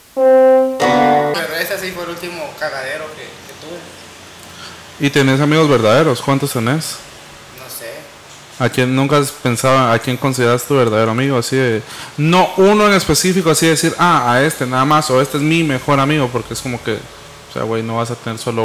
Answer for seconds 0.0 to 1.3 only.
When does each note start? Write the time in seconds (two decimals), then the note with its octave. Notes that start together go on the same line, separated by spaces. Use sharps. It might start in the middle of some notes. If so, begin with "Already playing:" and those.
0.17 C4
0.80 D3 A#3 B3 F#4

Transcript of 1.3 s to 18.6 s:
Pero ese sí fue el último cagadero que, que tuve. ¿Y tenés amigos verdaderos? ¿Cuántos tenés? ¿A quién nunca has pensado, a quién consideras tu verdadero amigo? Así de, no uno en específico, así de decir, ah, a este nada más, o este es mi mejor amigo, porque es como que, o sea, güey, no vas a tener solo